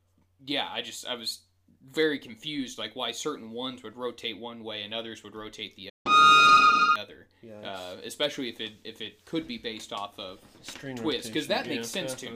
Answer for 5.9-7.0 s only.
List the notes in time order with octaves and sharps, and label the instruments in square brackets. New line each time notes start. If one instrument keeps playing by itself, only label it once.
[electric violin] D#6 F6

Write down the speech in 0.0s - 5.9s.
yeah, I just I was very confused, like why certain ones would rotate one way and others would rotate the